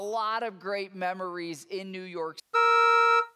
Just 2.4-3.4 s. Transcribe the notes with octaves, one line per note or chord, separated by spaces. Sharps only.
A#4 E6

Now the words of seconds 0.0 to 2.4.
lot of great memories in New York